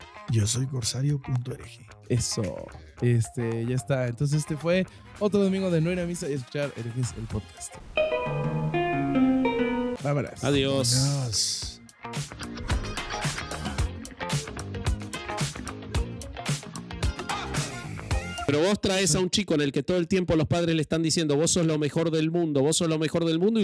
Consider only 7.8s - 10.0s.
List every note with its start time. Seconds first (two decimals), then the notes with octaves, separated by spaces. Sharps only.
7.97 D#5
8.12 B4
8.26 D2
8.44 D#2
8.74 F4
8.93 C#3
9.15 C4
9.45 A#4
9.59 B3